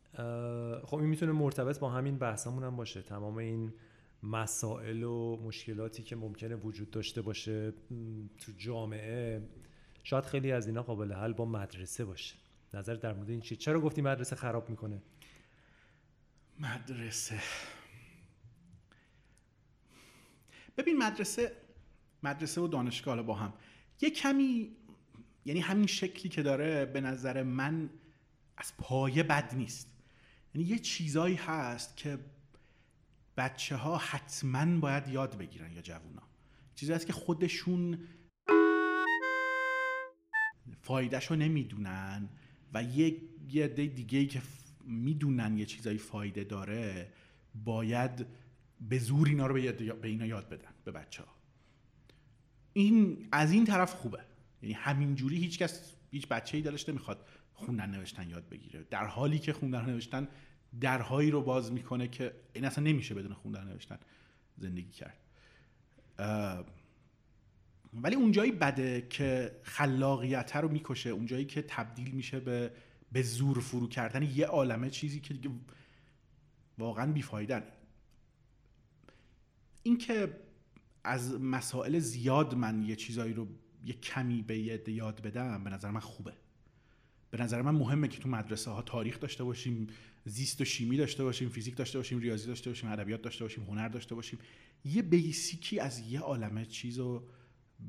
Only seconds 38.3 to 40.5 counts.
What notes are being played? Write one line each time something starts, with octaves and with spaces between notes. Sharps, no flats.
E4 F#4 G#4
A#5
C5
A5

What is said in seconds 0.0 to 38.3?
خب این می‌تونه مرتبط با همین بحثمون هم باشه. تمام این مسائل و مشکلاتی که ممکنه وجود داشته باشه تو جامعه شاید خیلی از اینا قابل حل با مدرسه باشه. نظر در مورد این چی؟ چرا گفتی مدرسه خراب می‌کنه؟ مدرسه. ببین مدرسه مدرسه و دانشگاه با هم. یه کمی یعنی همین شکلی که داره به نظر من از پایه بد نیست. یعنی یه چیزایی هست که بچه ها حتما باید یاد بگیرن یا جوونا. چیزی هست که خودشون